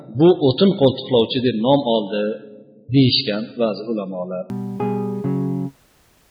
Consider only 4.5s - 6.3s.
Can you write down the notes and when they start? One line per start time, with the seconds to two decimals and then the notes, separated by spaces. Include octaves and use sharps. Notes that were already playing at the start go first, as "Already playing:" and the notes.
Already playing: B2 G3
4.80 B2 G3 G#4
5.24 C#3 F#3